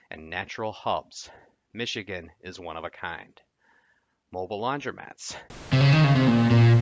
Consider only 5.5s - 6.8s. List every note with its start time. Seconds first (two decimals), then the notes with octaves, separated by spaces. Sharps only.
5.73 C3
5.81 C#3
5.92 D#3
6.04 C#3
6.16 C3
6.28 A#2
6.51 A#2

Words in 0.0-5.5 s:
and natural hubs. Michigan is one of a kind. Mobile laundromats.